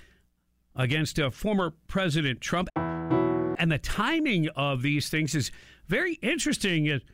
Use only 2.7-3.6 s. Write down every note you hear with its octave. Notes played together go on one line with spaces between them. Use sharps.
E2 E4
B2 F#3 E4